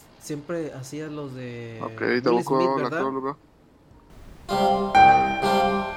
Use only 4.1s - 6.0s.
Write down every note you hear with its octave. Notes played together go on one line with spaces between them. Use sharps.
C3 G3 F4
C2 G5
C3 G3 D4 F4